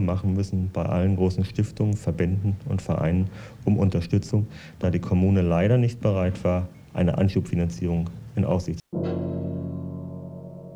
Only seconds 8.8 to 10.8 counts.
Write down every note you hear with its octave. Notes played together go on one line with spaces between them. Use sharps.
F#1 F#2 F3